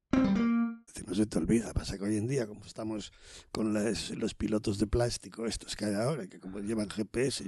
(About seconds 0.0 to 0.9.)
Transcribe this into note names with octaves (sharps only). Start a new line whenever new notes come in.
C4
G3
A#3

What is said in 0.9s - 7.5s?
decir, no se te olvida, pasa que hoy en día, como estamos con las- los pilotos de plástico, estos que hay ahora, que como llevan GPS y